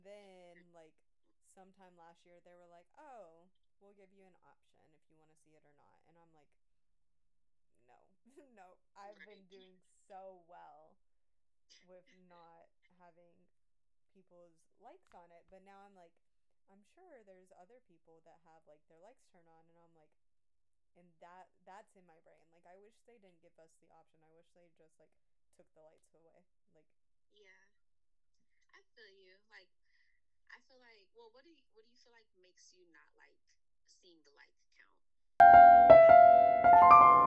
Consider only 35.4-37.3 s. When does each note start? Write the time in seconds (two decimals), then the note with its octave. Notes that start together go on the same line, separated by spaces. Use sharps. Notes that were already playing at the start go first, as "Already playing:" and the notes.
Already playing: F5 G5
35.54 F5
35.90 E5
36.09 F5
36.64 F5
36.73 A5
36.82 C6
36.91 D6
37.01 C6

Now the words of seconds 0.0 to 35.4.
then like sometime last year they were like oh we'll give you an option if you want to see it or not and i'm like no no i've been doing so well with not having people's likes on it but now i'm like i'm sure there's other people that have like their likes turned on and i'm like and that that's in my brain like i wish they didn't give us the option i wish they just like took the lights away like Yeah. I feel you. Like I feel like well what do you what do you feel like makes you not like seeing the like count?